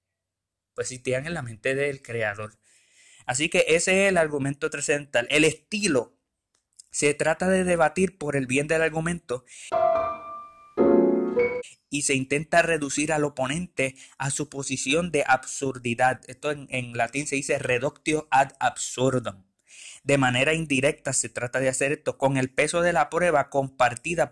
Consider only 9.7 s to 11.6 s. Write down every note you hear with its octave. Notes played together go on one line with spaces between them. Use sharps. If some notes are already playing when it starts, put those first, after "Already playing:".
E5 F5 C6 D6
D6
F#3 A3 B3 C#4 F4 G#4
B4 C#7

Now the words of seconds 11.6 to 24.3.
y se intenta reducir al oponente a su posición de absurdidad. Esto en, latín se dice reductio ad absurdum. De manera indirecta se trata de hacer esto con el peso de la prueba compartida